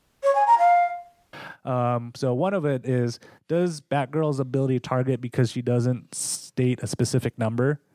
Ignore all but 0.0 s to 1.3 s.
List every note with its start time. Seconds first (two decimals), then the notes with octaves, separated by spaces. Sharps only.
0.23 C#5
0.35 G#5
0.47 A#5
0.59 F5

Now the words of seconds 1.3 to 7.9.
Um, so one of it is does Batgirl's ability target because she doesn't state a specific number?